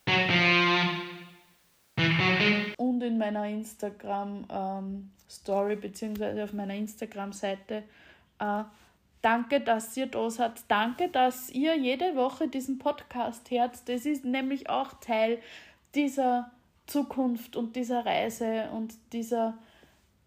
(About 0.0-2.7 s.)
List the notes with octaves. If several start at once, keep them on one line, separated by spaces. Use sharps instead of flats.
F#3
F3
E3
F#3
G#3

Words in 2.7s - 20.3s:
und in meiner Instagram ähm, beziehungsweise auf meiner Instagram Seite äh, Danke, dass ihr da seid. Danke, dass ihr jede Woche diesen Podcast hört. Das ist nämlich auch Teil dieser Zukunft und dieser Reise und dieser